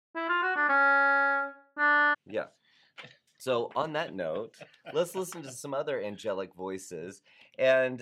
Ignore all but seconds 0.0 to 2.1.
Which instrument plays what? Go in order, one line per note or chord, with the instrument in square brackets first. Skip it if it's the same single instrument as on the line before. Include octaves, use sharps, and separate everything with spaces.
[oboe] E4
F4
F#4
D4
C#4
D4